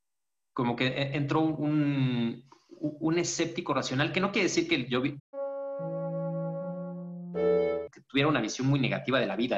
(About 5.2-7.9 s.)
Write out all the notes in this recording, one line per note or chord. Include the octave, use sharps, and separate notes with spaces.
C#4
E3
F3
E2 A4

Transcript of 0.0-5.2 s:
como que e, entró un, un escéptico racional, que no quiere decir que yo